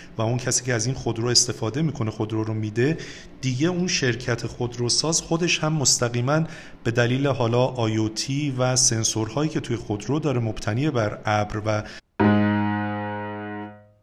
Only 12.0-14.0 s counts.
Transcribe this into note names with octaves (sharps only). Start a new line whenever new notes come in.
G#2 G#3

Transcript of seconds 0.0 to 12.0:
و اون کسی که از این خودرو استفاده می‌کنه خودرو رو میده دیگه اون شرکت خودروساز خودش هم مستقیما به دلیل حالا آیوتی و سنسورهایی که توی خودرو داره مبتنی بر ابر و